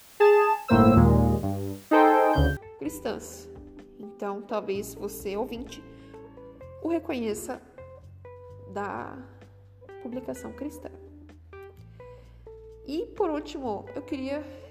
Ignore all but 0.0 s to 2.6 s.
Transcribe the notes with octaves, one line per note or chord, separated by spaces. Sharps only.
G#4 A5 E7
G1 A2 A#3 C5 E6
D#2 A#2 G#3
G2
D#4 G#4 A4 C5 G5
D2 C#3 G6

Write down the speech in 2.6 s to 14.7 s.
cristãs. Então, talvez você, ouvinte, o reconheça da publicação cristã. E por último, eu queria